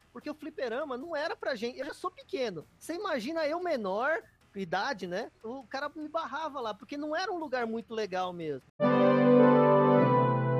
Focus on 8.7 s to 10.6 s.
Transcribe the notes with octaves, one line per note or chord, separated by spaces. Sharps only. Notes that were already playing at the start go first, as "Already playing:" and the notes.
D3 G3 B3 D5
C5
D5
C5
B4
A4
A4
C3 E3 A3 C4 B4